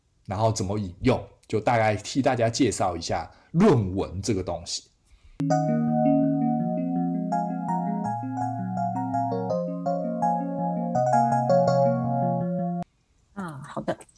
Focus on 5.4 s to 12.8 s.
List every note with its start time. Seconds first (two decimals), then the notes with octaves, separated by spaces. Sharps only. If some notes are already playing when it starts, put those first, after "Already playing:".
Already playing: D#3 C#4
5.50 D#3 D#5 F#5
5.68 A#3
5.88 D#3
6.05 C#4
6.23 D#3
6.41 A#3
6.60 F3
6.77 C4
6.96 F3
7.14 G#3
7.32 F3 F5 G#5
7.50 C4
7.68 F3 F#5 A#5
7.87 G#3
8.04 A#2 F5 G#5
8.23 C4
8.37 F#5
8.41 A#2 F5 G#5
8.59 F#3
8.77 A#2 F5 G#5
8.95 C4 F#5 A#5
9.13 A#2 F5 G#5
9.32 F#3 A#4 C#5
9.50 F3 C5 D#5
9.68 C#4
9.86 F3 C#5 F5
10.04 A#3
10.22 F3 F5 G#5
10.40 C#4
10.59 F3
10.77 A#3
10.95 C3 D#5 F#5
11.06 F#5
11.13 A#3 F5 G#5
11.31 C3 F5 G#5
11.49 F3 C#5 F5
11.67 C3 C#5 F5
11.86 A#3
12.04 C3
12.22 F3
12.41 F3
12.59 F3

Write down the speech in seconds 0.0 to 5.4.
然后怎么引用，就大概替大家介绍一下论文这个东西。